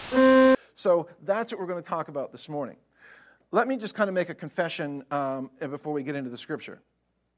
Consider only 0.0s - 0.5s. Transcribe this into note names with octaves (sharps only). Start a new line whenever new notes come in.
C4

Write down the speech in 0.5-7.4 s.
So that's what we're going to talk about this morning. Let me just kind of make a confession um, before we get into the scripture.